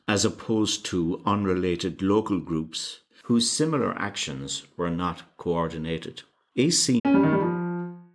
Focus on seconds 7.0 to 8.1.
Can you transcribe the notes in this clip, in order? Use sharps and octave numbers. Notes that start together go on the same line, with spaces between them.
C#4
G3
D#3
G3
F3